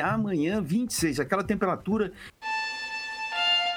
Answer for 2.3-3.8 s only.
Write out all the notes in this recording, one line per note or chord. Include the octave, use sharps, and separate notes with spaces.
A5
F5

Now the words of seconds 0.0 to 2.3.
amanhã, 26. Aquela temperatura